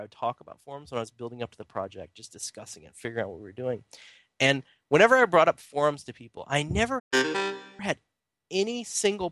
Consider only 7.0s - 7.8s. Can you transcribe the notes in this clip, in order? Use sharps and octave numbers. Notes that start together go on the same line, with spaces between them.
C3
D#3
G3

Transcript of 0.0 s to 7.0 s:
would talk about forums when I was building up to the project, just discussing it, figuring out what we were doing, and whenever I brought up forums to people, I never